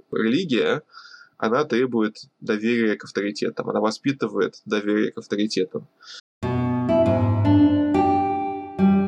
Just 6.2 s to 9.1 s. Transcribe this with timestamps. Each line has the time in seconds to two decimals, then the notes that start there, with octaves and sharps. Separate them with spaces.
6.43 B2
6.89 E4
7.06 G#2
7.45 D4
7.94 G4
8.79 G3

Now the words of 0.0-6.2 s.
религия, она требует доверия к авторитетам, она воспитывает доверие к авторитетам.